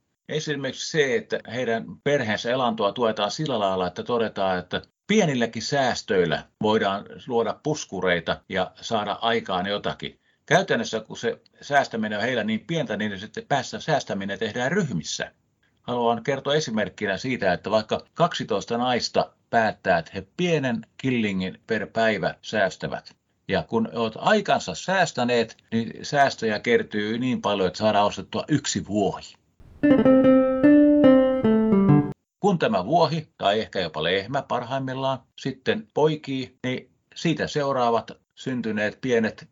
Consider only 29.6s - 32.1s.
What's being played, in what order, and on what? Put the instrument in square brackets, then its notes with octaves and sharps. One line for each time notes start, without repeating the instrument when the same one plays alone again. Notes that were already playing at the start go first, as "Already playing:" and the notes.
[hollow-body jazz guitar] D4
C4
A3
C4
C4
D4
C4
A3
G3
D3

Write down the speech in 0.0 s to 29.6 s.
Esimerkiksi se, että heidän perheensä elantoa tuetaan sillä lailla, että todetaan, että pienilläkin säästöillä voidaan luoda puskureita ja saada aikaan jotakin. Käytännössä kun se säästäminen on heillä niin pientä, niin sitten päässä säästäminen tehdään ryhmissä. Haluan kertoa esimerkkinä siitä, että vaikka 12 naista päättää, että he pienen killingin per päivä säästävät. Ja kun olet aikansa säästäneet, niin säästöjä kertyy niin paljon, että saadaan ostettua yksi vuohi.